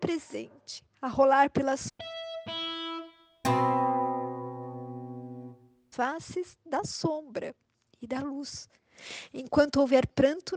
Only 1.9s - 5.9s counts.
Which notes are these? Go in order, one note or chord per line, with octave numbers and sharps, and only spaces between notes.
E5
E4
B2 C4